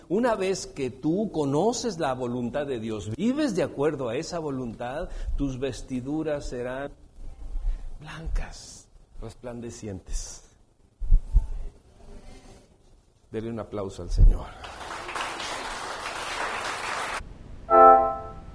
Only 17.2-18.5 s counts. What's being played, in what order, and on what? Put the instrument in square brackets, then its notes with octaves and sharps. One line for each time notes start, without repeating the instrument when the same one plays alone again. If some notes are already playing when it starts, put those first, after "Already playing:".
[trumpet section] C4 F4 A4 E5 G5